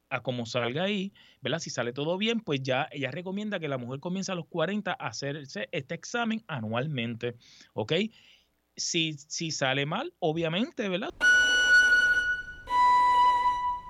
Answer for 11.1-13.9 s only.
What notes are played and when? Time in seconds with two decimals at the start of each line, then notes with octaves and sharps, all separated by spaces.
11.22 F#6
12.69 B5